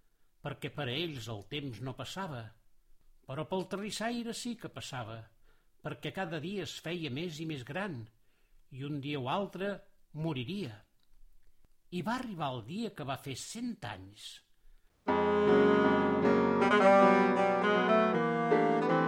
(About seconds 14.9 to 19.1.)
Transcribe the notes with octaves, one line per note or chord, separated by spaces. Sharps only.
F2 G#3
C#3 F#3 A#3 C#4
F2
C#3 F#3 A#3 C#4
B2 G3
G#3
G3
F#3 B3
B2 G3
G#3
F#3 B3
A3
E3 A#3
A3 D4 G4
B3
E3 C4